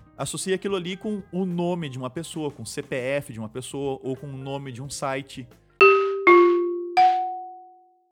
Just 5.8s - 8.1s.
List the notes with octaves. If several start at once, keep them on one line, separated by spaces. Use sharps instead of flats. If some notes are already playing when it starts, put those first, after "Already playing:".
G4
F4
F#5